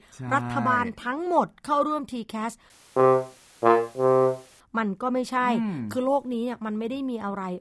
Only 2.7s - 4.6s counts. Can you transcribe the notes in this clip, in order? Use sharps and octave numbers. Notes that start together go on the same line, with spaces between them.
C3
A#2
C3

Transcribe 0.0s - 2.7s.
ใช่ รัฐบาลทั้งหมดเข้าร่วม TCAS